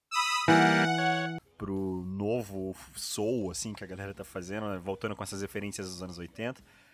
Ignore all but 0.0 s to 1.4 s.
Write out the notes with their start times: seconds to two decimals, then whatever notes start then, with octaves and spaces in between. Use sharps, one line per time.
0.11 B5 D#6 E6
0.48 E3 G3 A#3 F#5
0.98 C#5